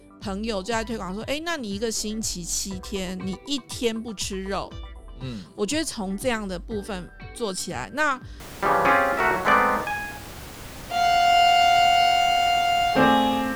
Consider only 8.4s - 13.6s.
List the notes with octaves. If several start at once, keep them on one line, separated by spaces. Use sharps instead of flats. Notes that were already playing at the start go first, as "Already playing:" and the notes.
C#3 E3 F3 G3
C4 C#4 F4 G4 G#4
A3 F#4 A#4 E5
F#3
G#3 A3 B3 C4 D#4 D5
G#5
F5 F#5
A3 C4 G#4 D5